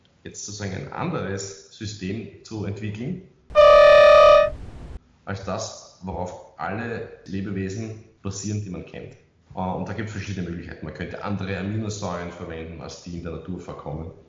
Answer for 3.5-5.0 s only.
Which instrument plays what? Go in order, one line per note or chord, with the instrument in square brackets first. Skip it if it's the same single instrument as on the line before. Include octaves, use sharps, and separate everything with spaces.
[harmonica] D5 D#5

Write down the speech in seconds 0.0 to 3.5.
jetzt sozusagen ein anderes System zu entwickeln,